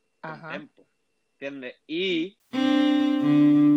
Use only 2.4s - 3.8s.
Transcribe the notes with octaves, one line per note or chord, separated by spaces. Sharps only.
C4 D4
D3 D4